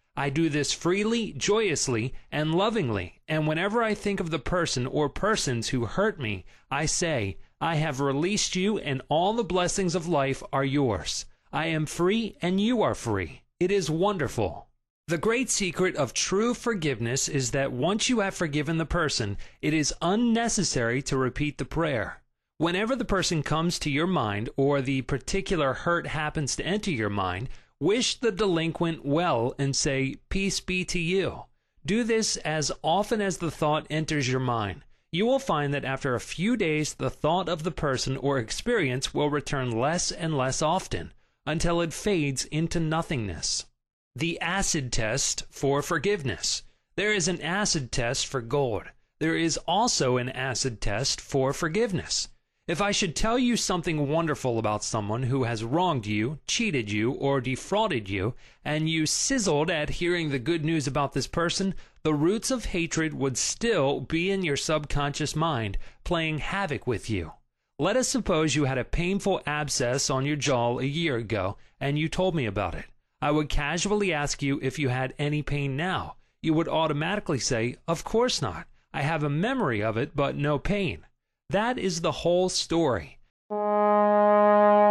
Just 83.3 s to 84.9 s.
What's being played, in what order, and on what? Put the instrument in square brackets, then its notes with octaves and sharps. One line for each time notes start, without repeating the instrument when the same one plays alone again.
[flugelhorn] G#3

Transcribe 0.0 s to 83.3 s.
I do this freely, joyously, and lovingly, and whenever I think of the person or persons who hurt me, I say, I have released you, and all the blessings of life are yours. I am free, and you are free. It is wonderful. The great secret of true forgiveness is that once you have forgiven the person, it is unnecessary to repeat the prayer. Whenever the person comes to your mind or the particular hurt happens to enter your mind, wish the delinquent well and say, Peace be to you. Do this as often as the thought enters your mind. You will find that after a few days, the thought of the person or experience will return less and less often until it fades into nothingness. The acid test for forgiveness. There is an acid test for gold. There is also an acid test for forgiveness. If I should tell you something wonderful about someone who has wronged you, cheated you, or defrauded you, and you sizzled at hearing the good news about this person, the roots of hatred would still be in your subconscious mind, playing havoc with you. Let us suppose you had a painful abscess on your jaw a year ago, and you told me about it. I would casually ask you if you had any pain now. You would automatically say, Of course not. I have a memory of it, but no pain. That is the whole story.